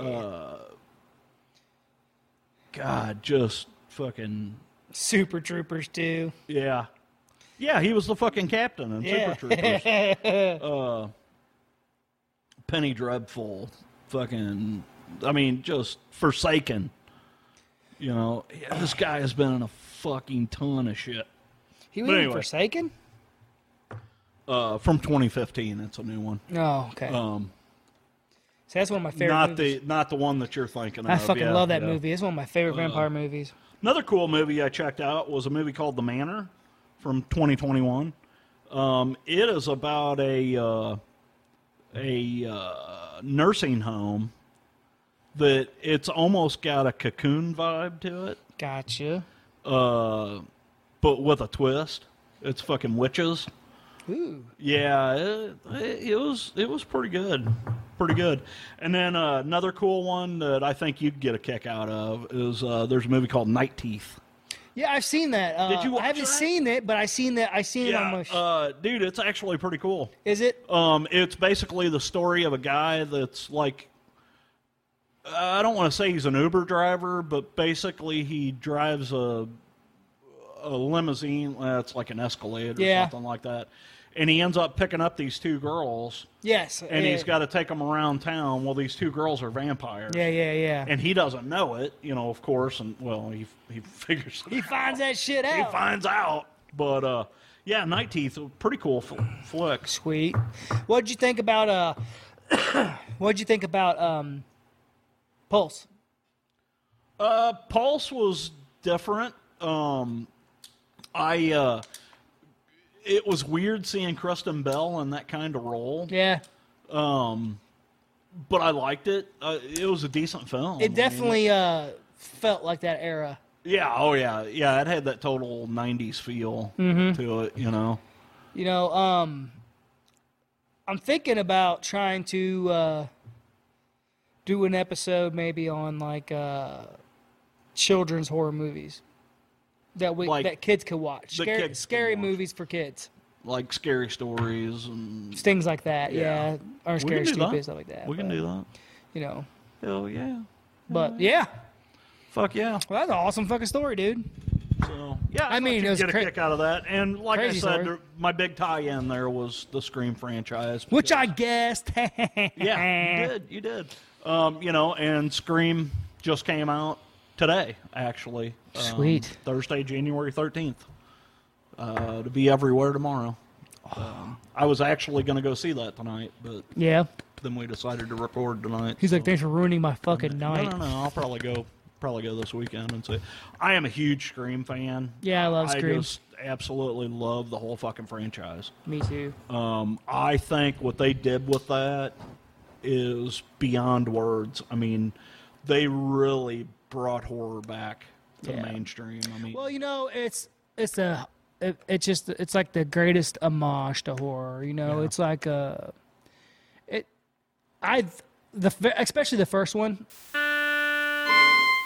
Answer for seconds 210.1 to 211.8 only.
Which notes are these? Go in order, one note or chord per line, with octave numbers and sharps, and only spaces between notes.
D4
C6